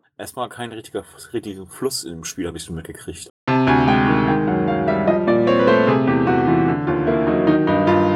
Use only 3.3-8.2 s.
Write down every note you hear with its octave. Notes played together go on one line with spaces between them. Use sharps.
C3 A5
D2 G#5
G#3 G5
D#3
D#3 G5
F#2 F#5
F#2 F5
G3 E5
F3 D#5
A#2 D5
C4 C#5
B4
A3 C5
C3 G#4
E2 G4
E2 F#4
E3 F4
D3
D#2 F4
A#3 E4
F#3 D#4
D#3 D#4
G2 D#4
G2 F4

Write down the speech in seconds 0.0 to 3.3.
erstmal kein richtiger, richtiger Fluss im Spiel habe ich so mitgekriegt.